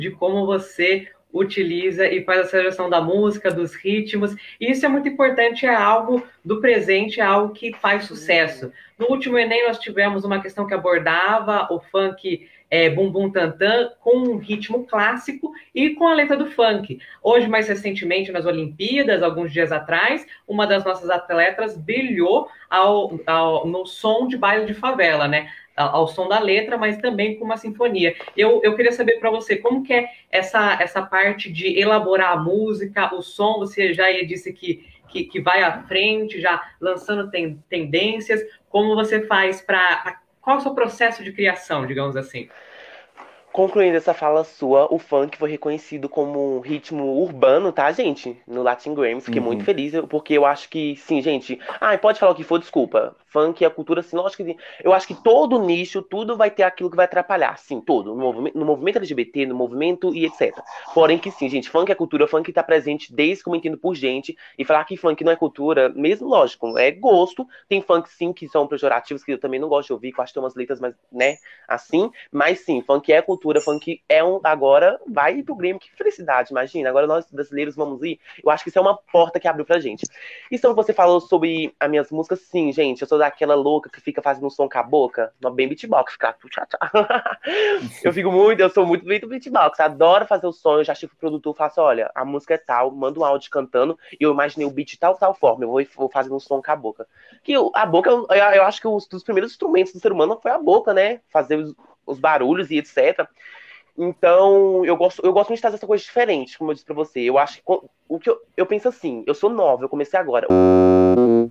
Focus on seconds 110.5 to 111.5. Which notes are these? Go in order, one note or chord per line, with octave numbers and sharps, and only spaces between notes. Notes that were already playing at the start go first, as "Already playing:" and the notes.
Already playing: F#2
B2
A#2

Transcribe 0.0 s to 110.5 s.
de como você utiliza e faz a seleção da música, dos ritmos. E isso é muito importante, é algo do presente, é algo que faz sucesso. No último Enem, nós tivemos uma questão que abordava o funk é, Bum Bum Tantan com um ritmo clássico e com a letra do funk. Hoje, mais recentemente, nas Olimpíadas, alguns dias atrás, uma das nossas atletas brilhou ao, ao, no som de baile de favela, né? ao som da letra, mas também com uma sinfonia. Eu, eu queria saber para você como que é essa, essa parte de elaborar a música, o som, você já disse que, que, que vai à frente, já lançando ten, tendências, como você faz para... Qual é o seu processo de criação, digamos assim? Concluindo essa fala sua, o funk foi reconhecido como um ritmo urbano, tá, gente? No Latin Grammy. Fiquei uhum. muito feliz, porque eu acho que, sim, gente. Ah, pode falar o que for, desculpa. Funk é a cultura, assim, lógico que. Eu acho que todo nicho, tudo vai ter aquilo que vai atrapalhar. Sim, todo. No movimento, no movimento LGBT, no movimento e etc. Porém, que sim, gente, funk é cultura, funk tá presente desde como entendo por gente. E falar que funk não é cultura, mesmo lógico, é gosto. Tem funk, sim, que são pejorativos, que eu também não gosto de ouvir, que eu acho que tem umas letras, mas, né, assim. Mas sim, funk é cultura funk é um. Agora vai pro Grêmio, que felicidade, imagina. Agora nós brasileiros vamos ir. Eu acho que isso é uma porta que abriu pra gente. E então você falou sobre as minhas músicas, sim, gente. Eu sou daquela louca que fica fazendo um som com a boca, no bem beatbox, ficar tchá, tchá. Eu fico muito, eu sou muito do beatbox, adoro fazer o som. Eu já chego pro produtor faço: olha, a música é tal, manda um áudio cantando, e eu imaginei o beat de tal, tal forma. Eu vou, vou fazendo um som com a boca. Que a boca, eu, eu acho que um dos primeiros instrumentos do ser humano foi a boca, né? Fazer os, os barulhos e etc. Então, eu gosto, eu gosto muito de fazer essa coisa diferente, como eu disse pra você. Eu acho que o que eu, eu penso assim, eu sou nova, eu comecei agora.